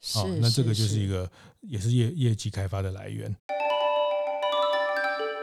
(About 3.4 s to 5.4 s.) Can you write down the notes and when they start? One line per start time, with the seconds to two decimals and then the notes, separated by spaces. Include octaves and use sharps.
3.49 D5 G5
3.60 A5
3.65 D5
3.70 B5
3.81 D5 A5
3.96 D5
4.11 G5
4.27 G5
4.43 D5 B5
4.52 D6
4.57 D5
4.62 E6
4.73 G5 A6
4.89 G5
4.97 G6
5.04 G5 E6
5.19 A4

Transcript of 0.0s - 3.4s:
哦，那这个就是一个也是业业绩开发的来源。